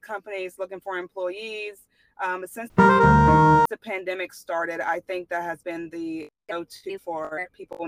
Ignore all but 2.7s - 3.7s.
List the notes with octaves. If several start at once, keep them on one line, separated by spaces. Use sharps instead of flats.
G3 A#4
C5
D2 A#4
D#3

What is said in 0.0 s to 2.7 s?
companies looking for employees. Um, since